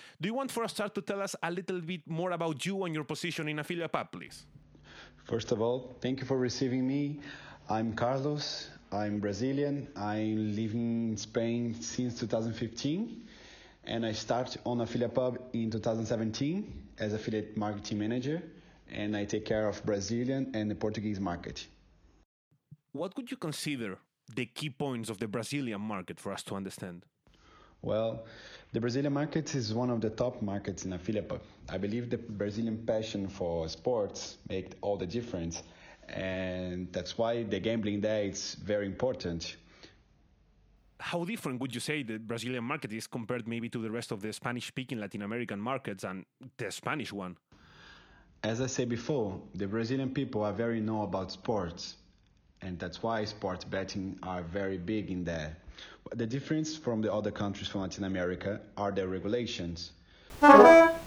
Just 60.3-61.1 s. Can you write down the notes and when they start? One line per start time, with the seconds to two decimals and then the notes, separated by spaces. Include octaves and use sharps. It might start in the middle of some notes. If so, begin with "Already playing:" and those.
60.43 D4
60.48 C#4
60.53 G#3
60.58 B3
60.64 E4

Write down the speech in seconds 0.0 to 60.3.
Do you want for us start to tell us a little bit more about you and your position in Affiliate Pub, please? First of all, thank you for receiving me. I'm Carlos. I'm Brazilian. I'm living in Spain since 2015. And I started on Affiliate Pub in 2017 as affiliate marketing manager, and I take care of Brazilian and the Portuguese market. What would you consider the key points of the Brazilian market for us to understand? Well, the Brazilian market is one of the top markets in affiliate pub. I believe the Brazilian passion for sports make all the difference, and that's why the gambling there is very important how different would you say the Brazilian market is compared maybe to the rest of the Spanish speaking Latin American markets and the Spanish one? As I said before, the Brazilian people are very know about sports, and that's why sports betting are very big in there. The difference from the other countries from Latin America are the regulations.